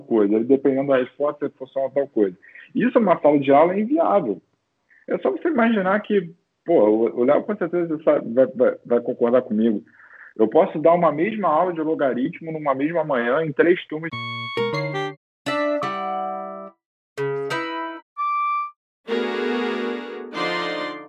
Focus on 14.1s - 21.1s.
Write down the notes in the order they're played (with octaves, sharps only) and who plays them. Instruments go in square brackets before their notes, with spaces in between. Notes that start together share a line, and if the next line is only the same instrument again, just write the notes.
[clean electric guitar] A#2 [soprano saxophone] C#6
[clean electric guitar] B2 G#3 [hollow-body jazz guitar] A#4
[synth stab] D3 C#5 C7 [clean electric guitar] D#4 E4 D#5
[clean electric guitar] D4 A5 [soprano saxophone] G4
[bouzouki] D4 E5
G3 E4 F#5
C#3
D#4 E4 B4
[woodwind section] D6
[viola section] A3 B3 D4 F#4 G#4 A#4
D3 F3 D#4 D5 C6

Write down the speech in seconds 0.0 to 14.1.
coisa. Dependendo da resposta, você funciona tal coisa. Isso, uma sala de aula, é inviável. É só você imaginar que, pô, o Léo com certeza vai, vai, vai concordar comigo eu posso dar uma mesma aula de logaritmo numa mesma manhã em três turmas